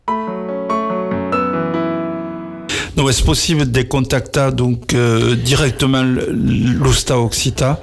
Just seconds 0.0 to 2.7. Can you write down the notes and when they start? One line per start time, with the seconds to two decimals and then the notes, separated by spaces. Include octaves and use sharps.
0.08 A3 B5
0.27 F#3
0.49 C#4
0.69 A3 C#6
0.90 F#3
1.11 F#2
1.32 B3 E6
1.53 E3
1.74 E4